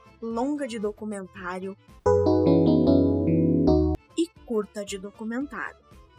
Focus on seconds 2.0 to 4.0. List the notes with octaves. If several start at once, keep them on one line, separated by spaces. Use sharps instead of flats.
F#2 G#4 B4
D#4 F#4
E3 C#4 E4
B3 D#4
F#2 C#4 E4
E3
D#2 D#4 F#4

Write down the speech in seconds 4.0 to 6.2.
e curta de documentário.